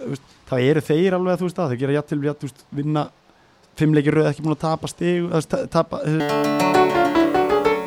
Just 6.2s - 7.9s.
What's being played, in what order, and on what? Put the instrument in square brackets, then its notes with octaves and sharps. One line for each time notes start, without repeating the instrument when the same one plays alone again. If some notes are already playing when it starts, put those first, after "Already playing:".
Already playing: [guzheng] D3
A3
A3
F#3
[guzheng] F#3 [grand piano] F#4
[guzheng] D3
[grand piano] F4
[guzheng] D3
[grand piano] E4
[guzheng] G2
[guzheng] F#3 [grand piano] F#4
[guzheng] C#4 [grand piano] G#4
[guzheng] F#3 [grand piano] A4